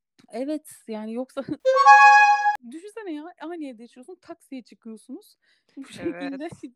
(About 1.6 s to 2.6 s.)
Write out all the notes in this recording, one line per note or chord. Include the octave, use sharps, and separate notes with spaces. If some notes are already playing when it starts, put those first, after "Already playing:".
C5
C#6
G#5